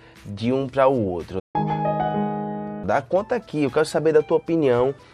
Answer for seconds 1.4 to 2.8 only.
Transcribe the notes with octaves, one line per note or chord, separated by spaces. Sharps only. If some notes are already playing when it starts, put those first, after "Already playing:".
D#3 G#3 G#5
G#5
D#5
F#5
G#3